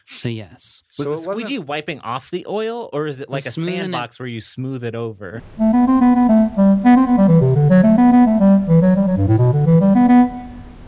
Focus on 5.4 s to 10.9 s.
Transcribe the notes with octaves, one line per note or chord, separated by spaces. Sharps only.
A3
B3
C4
B3
B3
A3
G3
B3
C4
B3
G3
E3
C3
D3
F#3
A3
B3
B3
A3
G3
E3
F#3
G3
F#3
G2
A2
B2
D3
E3
G3
B3
B3